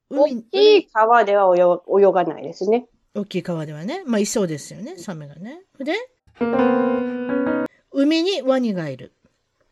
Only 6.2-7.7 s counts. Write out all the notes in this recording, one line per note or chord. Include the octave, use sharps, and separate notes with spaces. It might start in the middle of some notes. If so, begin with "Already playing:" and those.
A#3
C4
B3
B3 C#4
C#4 D#4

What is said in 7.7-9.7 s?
海にワニがいる。